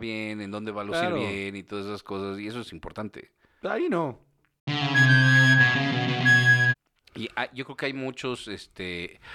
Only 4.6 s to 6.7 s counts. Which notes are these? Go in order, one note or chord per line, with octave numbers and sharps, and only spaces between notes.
D3
C#3
C3 G#6
G6
G#6
B2
C#3
B2
B2
C3
B2 G#6